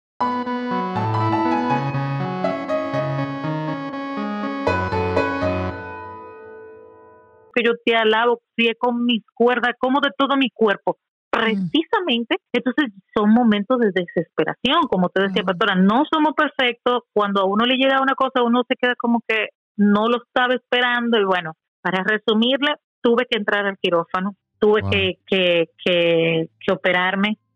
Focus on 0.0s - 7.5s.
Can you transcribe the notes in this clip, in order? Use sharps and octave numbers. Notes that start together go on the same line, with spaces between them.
B3 B5
B3
F#3
A2 A5
B5
E4
A5
B3
G#5
C#3 G#5
C#3
F#3
C#4 E5
C#4 D#5
C#3 D#5
C#4
D#3
C#4
C#4
G#3
C#4
F#2 B4
F#2 A4
C#4 B4
F#2 D#5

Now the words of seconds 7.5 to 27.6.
que yo te alabo, si es con mis cuerdas, como de todo mi cuerpo, precisamente, entonces son momentos de desesperación, como te decía, pastora, no somos perfectos, cuando a uno le llega una cosa, uno se queda como que no lo estaba esperando y bueno, para resumirle, tuve que entrar al quirófano, tuve que, que, que, operarme,